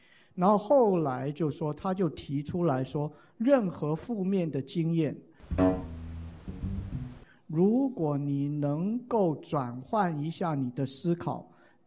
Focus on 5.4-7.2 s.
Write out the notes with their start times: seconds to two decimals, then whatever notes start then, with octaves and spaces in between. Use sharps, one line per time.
5.51 E2
5.58 F#2
5.73 E2
6.48 F#2
6.63 G2
6.77 G2
6.92 B2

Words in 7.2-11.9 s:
如果你能够转换一下你的思考，